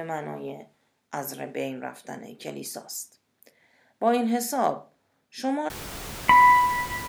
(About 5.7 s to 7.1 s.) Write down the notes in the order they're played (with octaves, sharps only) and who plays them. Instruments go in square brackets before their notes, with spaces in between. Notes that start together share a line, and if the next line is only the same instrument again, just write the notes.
[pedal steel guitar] B5